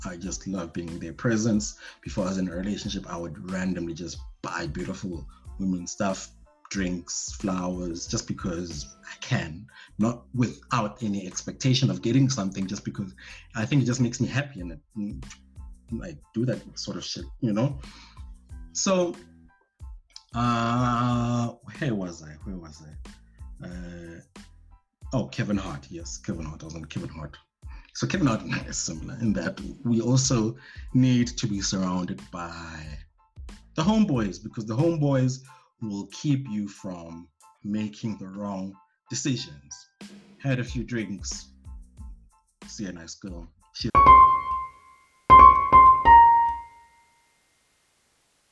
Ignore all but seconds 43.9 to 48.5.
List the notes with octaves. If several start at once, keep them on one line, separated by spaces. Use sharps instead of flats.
C#6
C6
C6
C#6
C6
A#5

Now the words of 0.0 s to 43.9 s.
I just love being in their presence. Before I was in a relationship, I would randomly just buy beautiful women stuff, drinks, flowers, just because I can, not without any expectation of getting something, just because I think it just makes me happy and it, like do that sort of shit, you know. So, uh, where was I? Where was I? Uh, oh, Kevin Hart. Yes, Kevin Hart. I was on Kevin Hart so Kevin Hart is similar in that we also need to be surrounded by the homeboys because the homeboys will keep you from making the wrong decisions. Had a few drinks, see a nice girl, she